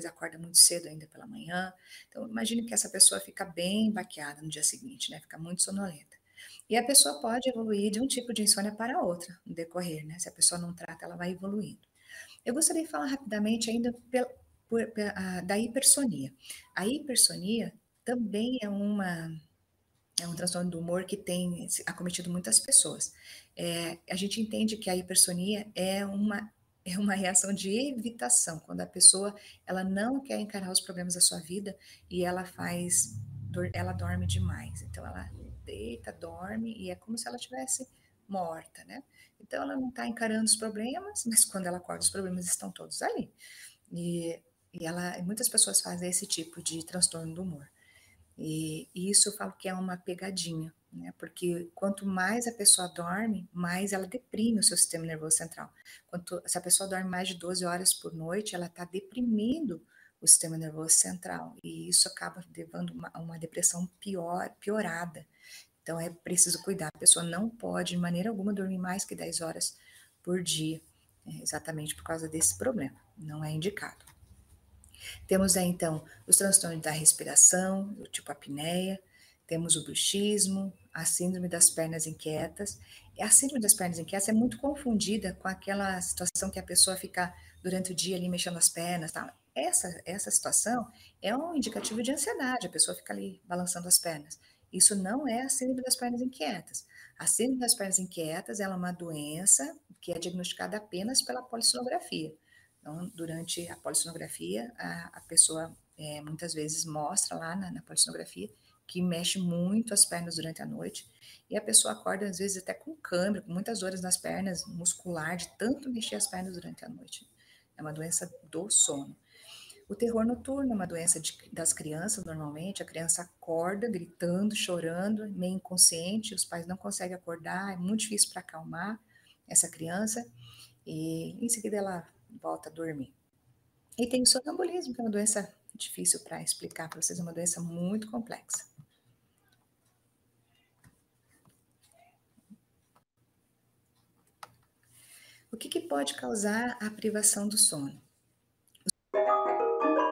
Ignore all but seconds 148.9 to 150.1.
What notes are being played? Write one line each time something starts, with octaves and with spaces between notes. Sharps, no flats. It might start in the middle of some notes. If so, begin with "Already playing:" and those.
G4 D#5 E5 G#5
D#5 E5 F#5 G#5 D6 D#6
F4 G4 F5 F#5 G#5
A#4
D#4 D#5 A5 D6
C#5 D5 B5 C#6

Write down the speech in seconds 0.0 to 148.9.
acorda muito cedo ainda pela manhã. Então, imagine que essa pessoa fica bem baqueada no dia seguinte, né? Fica muito sonolenta. E a pessoa pode evoluir de um tipo de insônia para outra no decorrer, né? Se a pessoa não trata, ela vai evoluindo. Eu gostaria de falar rapidamente ainda por, por, a, da hipersonia. A hipersonia também é uma é um transtorno do humor que tem acometido muitas pessoas. É, a gente entende que a hipersonia é uma é uma reação de evitação, quando a pessoa ela não quer encarar os problemas da sua vida e ela faz, ela dorme demais. Então ela deita, dorme e é como se ela tivesse morta, né? Então ela não está encarando os problemas, mas quando ela acorda os problemas estão todos ali. E, e ela, muitas pessoas fazem esse tipo de transtorno do humor. E, e isso eu falo que é uma pegadinha, né? Porque quanto mais a pessoa dorme, mais ela deprime o seu sistema nervoso central. Quanto, se a pessoa dorme mais de 12 horas por noite, ela está deprimindo o sistema nervoso central. E isso acaba levando uma, uma depressão pior, piorada. Então é preciso cuidar. A pessoa não pode, de maneira alguma, dormir mais que 10 horas por dia, é, exatamente por causa desse problema. Não é indicado. Temos aí, então, os transtornos da respiração, do tipo apneia, temos o bruxismo, a síndrome das pernas inquietas. E a síndrome das pernas inquietas é muito confundida com aquela situação que a pessoa fica durante o dia ali mexendo as pernas. Tá? Essa, essa situação é um indicativo de ansiedade, a pessoa fica ali balançando as pernas. Isso não é a síndrome das pernas inquietas. A síndrome das pernas inquietas é uma doença que é diagnosticada apenas pela polissonografia. Então, durante a polissonografia, a, a pessoa é, muitas vezes mostra lá na, na polissonografia que mexe muito as pernas durante a noite e a pessoa acorda às vezes até com câimbra, com muitas dores nas pernas, muscular, de tanto mexer as pernas durante a noite. É uma doença do sono. O terror noturno é uma doença de, das crianças, normalmente. A criança acorda gritando, chorando, meio inconsciente, os pais não conseguem acordar, é muito difícil para acalmar essa criança. E em seguida ela volta a dormir. E tem o sonambulismo, que é uma doença difícil para explicar para vocês, é uma doença muito complexa. O que, que pode causar a privação do sono? O